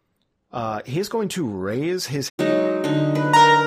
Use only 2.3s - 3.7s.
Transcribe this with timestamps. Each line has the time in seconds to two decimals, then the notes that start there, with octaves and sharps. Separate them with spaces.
2.39 F#3 G#3 D#4
2.84 D3 D#4
3.15 B4
3.33 A#4 A#5